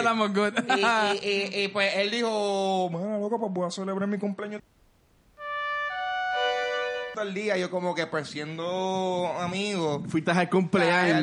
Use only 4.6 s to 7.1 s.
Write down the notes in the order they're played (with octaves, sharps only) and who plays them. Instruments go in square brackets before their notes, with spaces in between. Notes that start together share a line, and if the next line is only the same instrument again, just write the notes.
[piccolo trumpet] D5
F#5
[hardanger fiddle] B4 D5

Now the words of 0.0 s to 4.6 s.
Lamb of God. Y, y, y, y, pues él dijo, mano, loco, pues voy a celebrar mi cumpleaños